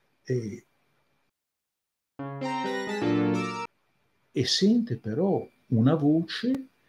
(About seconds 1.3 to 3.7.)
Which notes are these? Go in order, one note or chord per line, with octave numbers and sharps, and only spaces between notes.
C#3
C4 C5 G5 A#5
G3 B4 A#6
G#3 A5 B6
A#2 F#3 A#3 D4 F4 A4
A#4 D6 E6